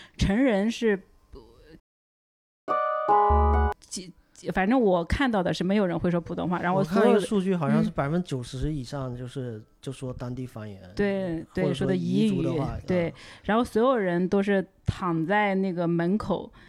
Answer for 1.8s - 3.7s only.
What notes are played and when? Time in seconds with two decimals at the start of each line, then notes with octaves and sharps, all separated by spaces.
2.68 D5 D#5 F#5
3.08 G#3 B5
3.30 D2
3.53 F#5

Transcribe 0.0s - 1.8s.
成人是